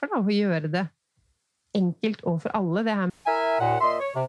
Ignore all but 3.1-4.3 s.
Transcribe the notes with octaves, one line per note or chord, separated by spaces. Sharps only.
E4 A#4 E5 G#5
D#2 A#2 F#5
A#2 D#5 E5 C6
C#5
C3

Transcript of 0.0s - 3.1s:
for. Da, og gjøre det enkelt og for alle, det her